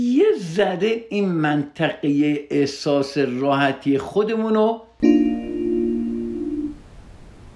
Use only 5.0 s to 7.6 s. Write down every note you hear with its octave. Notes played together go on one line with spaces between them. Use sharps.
A#3 D4 D#4 F4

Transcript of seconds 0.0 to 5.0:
یه ذره این منطقه احساس راحتی خودمون رو